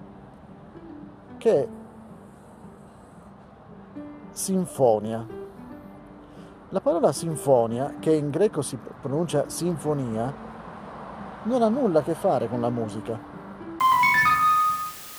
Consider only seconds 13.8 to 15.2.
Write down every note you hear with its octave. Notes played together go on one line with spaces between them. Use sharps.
C6
B5
C#7
A6
D#6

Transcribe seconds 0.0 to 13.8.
che è sinfonia. La parola sinfonia, che in greco si pronuncia sinfonia, non ha nulla a che fare con la musica,